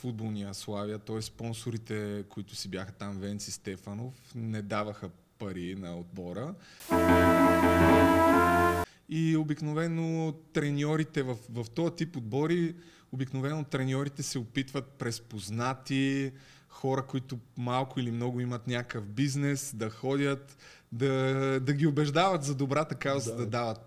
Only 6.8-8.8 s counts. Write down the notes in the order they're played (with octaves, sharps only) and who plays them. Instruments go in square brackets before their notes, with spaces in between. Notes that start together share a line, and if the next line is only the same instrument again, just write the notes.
[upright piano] F2 [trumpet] E4
[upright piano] F2
F2
F#2
F2
[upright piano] F2 [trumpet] E4
[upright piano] E2
F2
F#2
F#2
[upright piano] F2 [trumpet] F4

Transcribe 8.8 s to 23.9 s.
И обикновено треньорите в, в този тип отбори, обикновено треньорите се опитват през познати, хора, които малко или много имат някакъв бизнес, да ходят, да, да ги убеждават за добрата кауза, да. да дават